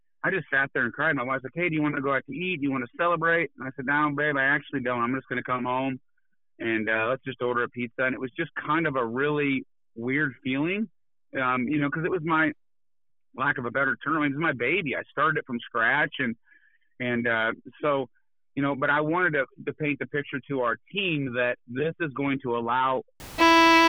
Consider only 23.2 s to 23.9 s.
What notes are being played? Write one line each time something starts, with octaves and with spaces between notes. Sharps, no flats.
E4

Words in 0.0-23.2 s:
I just sat there and cried. My wife's like, "Hey, do you want to go out to eat? Do you want to celebrate?" And I said, "No, babe, I actually don't. I'm just going to come home and uh, let's just order a pizza." And it was just kind of a really weird feeling, um, you know, because it was my lack of a better term, it was my baby. I started it from scratch, and and uh, so you know, but I wanted to, to paint the picture to our team that this is going to allow